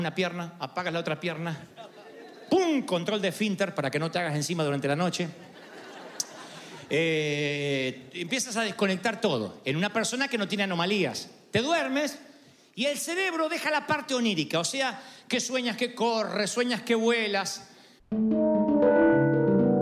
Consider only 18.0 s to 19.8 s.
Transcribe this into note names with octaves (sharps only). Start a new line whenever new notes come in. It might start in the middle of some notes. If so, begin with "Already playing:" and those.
A3
D#4
G#3
D4
B4
E4
C#3
A#4
G3
B3